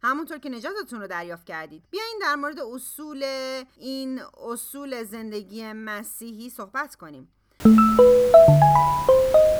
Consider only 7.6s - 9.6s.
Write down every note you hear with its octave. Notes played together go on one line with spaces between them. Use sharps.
A3
E6
B4
E5
D3
G#5
B5
C5
D#5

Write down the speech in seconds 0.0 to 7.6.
همونطور که نجاتتون رو دریافت کردید. بیاین در مورد اصول این اصول زندگی مسیحی صحبت کنیم.